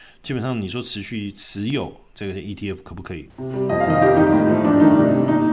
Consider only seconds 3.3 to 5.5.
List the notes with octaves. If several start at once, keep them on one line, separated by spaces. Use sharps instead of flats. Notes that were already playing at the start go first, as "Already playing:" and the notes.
C3
G3
F2 D#5
F5
C3 D#3 D#5
F2 G4
D#3 G3 D#4
A2
F3 A3
G2 D4
D#3 A3 D#4
C3 D4
G3
A#2 D#4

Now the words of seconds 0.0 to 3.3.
基本上你说持续持有这个 ETF 可不可以？